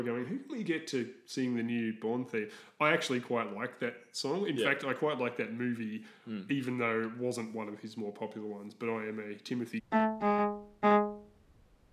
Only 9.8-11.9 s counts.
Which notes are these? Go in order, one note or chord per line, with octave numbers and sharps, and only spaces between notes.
A3
G#3
G#3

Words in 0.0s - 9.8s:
going, who can we get to sing the new Bond theme? I actually quite like that song. In Yeah. fact, I quite like that movie, even though it wasn't one of his more popular ones, but I am a Timothy